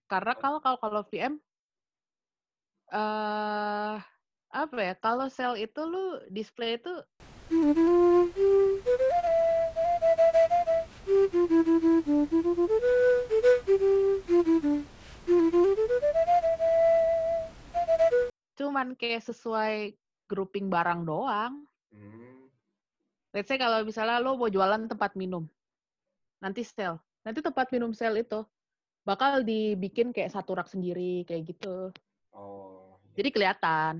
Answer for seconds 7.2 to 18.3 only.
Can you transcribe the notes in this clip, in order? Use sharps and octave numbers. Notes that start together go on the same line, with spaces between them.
E4
D4
E4
F4
G4
B4
C5
F5
F5
E5
E5
F5
E5
E5
E5
F5
E5
G4
F4
E4
E4
E4
D4
E4
F4
F4
A4
B4
A4
B4
G4
G4
F4
E4
D4
F4
E4
F4
G4
A4
B4
D5
E5
F5
E5
E5
F5
E5
E5
B4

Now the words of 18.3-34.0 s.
cuman kayak sesuai grouping barang doang. Hmm, Let's say kalau misalnya lo mau jualan tempat minum, nanti sale. Nanti tempat minum sale itu bakal dibikin kayak satu rak sendiri kayak gitu. oh, iya, Jadi kelihatan.